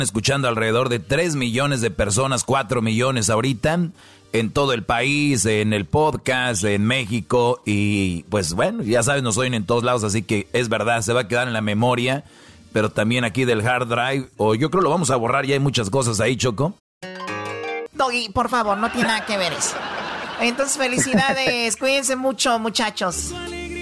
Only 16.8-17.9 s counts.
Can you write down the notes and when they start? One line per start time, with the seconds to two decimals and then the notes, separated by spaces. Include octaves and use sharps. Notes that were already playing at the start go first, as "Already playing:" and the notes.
17.03 F#3
17.15 C6 G6
17.27 G#2 C#5 D#5 G#5 B5 D6
17.45 A#3 C#5
17.63 F5 G5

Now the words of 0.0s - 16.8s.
escuchando alrededor de 3 millones de personas, 4 millones ahorita, en todo el país, en el podcast, en México, y pues bueno, ya sabes, nos oyen en todos lados, así que es verdad, se va a quedar en la memoria, pero también aquí del hard drive, o yo creo lo vamos a borrar, ya hay muchas cosas ahí, Choco.